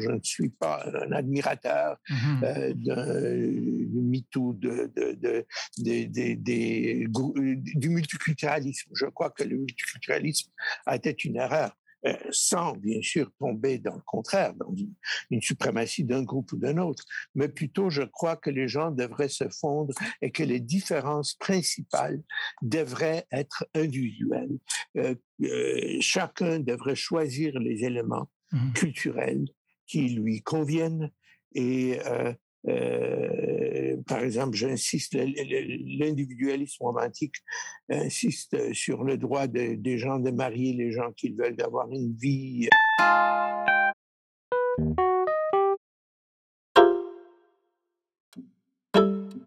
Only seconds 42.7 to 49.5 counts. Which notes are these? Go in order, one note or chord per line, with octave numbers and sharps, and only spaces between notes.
A5
G#3 F4
G5
B4
D#2
F#4
D#5
G4
E4 F4 G4 G#4 A#4 C5
G3 E4 A4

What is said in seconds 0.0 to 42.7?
Je ne suis pas un admirateur mm-hmm. euh, de, MeToo, de, de, du multiculturalisme. Je crois que le multiculturalisme a été une erreur. Euh, sans bien sûr tomber dans le contraire, dans une, suprématie d'un groupe ou d'un autre, mais plutôt je crois que les gens devraient se fondre et que les différences principales devraient être individuelles. Euh, euh, chacun devrait choisir les éléments mmh. culturels qui lui conviennent et par exemple, j'insiste, l'individualisme romantique insiste sur le droit des gens de marier les gens qui veulent avoir une vie